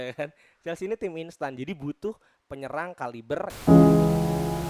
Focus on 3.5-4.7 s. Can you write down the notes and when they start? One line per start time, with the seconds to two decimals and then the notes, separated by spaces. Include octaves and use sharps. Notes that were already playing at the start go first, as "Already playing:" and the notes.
3.67 C#2 C#3 E3 G#3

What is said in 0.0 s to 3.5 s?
ya kan. Chelsea ini tim instan. Jadi butuh penyerang kaliber